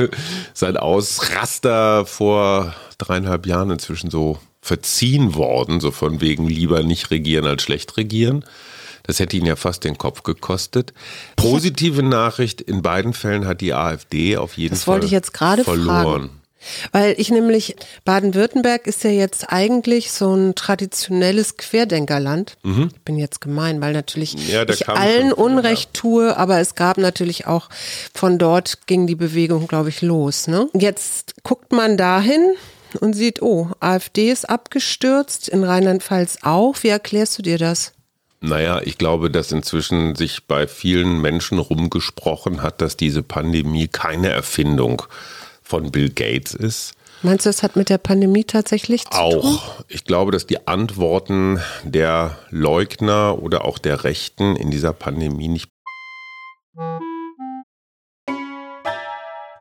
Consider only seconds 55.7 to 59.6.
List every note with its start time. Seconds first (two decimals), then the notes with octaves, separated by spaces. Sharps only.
55.87 C6
56.77 E3
57.00 E4
57.39 C4
58.28 C#4 B5 C#7
58.85 D5 E5 G#5 A#5 G6 A6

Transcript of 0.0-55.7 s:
sein Ausraster vor dreieinhalb Jahren inzwischen so verziehen worden, so von wegen lieber nicht regieren als schlecht regieren. Das hätte ihn ja fast den Kopf gekostet. Positive Nachricht, in beiden Fällen hat die AfD auf jeden Das Fall wollte ich jetzt gerade verloren. fragen. Weil ich nämlich, Baden-Württemberg ist ja jetzt eigentlich so ein traditionelles Querdenkerland. Ich bin jetzt gemein, weil natürlich Mhm. Ja, ich allen schon Unrecht tue, aber es gab natürlich auch, von dort ging die Bewegung, glaube ich, los. Ne? Jetzt guckt man dahin und sieht, oh, AfD ist abgestürzt, in Rheinland-Pfalz auch. Wie erklärst du dir das? Naja, ich glaube, dass inzwischen sich bei vielen Menschen rumgesprochen hat, dass diese Pandemie keine Erfindung von Bill Gates ist Meinst du, das hat mit der Pandemie tatsächlich zu auch. tun? Ich glaube, dass die Antworten der Leugner oder auch der Rechten in dieser Pandemie nicht